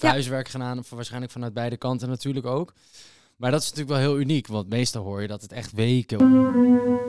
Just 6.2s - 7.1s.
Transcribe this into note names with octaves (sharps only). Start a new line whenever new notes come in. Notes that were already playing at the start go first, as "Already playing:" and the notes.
Already playing: C4
B3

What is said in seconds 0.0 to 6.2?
Huiswerk ja. gedaan, waarschijnlijk vanuit beide kanten natuurlijk ook. Maar dat is natuurlijk wel heel uniek, want meestal hoor je dat het echt weken